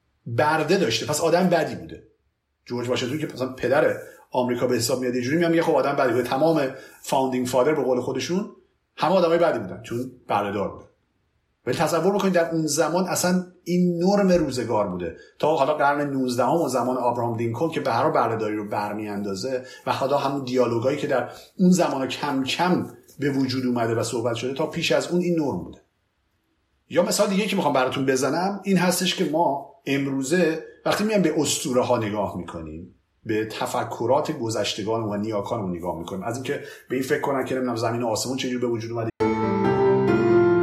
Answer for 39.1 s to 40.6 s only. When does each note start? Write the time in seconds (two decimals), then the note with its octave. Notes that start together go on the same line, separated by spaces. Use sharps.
39.20 A2 A4
39.42 G3
39.64 C3 G4
39.86 G3
40.08 A2 F4
40.30 F3